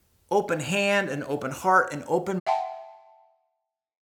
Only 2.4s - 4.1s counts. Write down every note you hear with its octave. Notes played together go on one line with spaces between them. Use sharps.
E5 F#5 G5 A5 C6